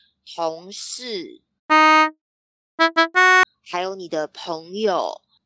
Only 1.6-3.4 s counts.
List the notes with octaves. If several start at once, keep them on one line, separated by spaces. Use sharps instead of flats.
D#4
E4
E4
F#4